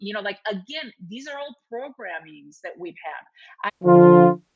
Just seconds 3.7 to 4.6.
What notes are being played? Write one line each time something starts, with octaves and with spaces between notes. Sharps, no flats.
D3 F3 F4